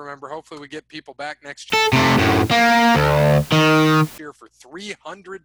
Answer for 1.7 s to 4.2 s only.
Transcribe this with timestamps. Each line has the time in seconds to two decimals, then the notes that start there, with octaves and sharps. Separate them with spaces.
1.73 A4
1.93 C3 A3
2.19 F#2 A2
2.51 A#3
2.95 D2
3.52 D#3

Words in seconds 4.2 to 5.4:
year for 300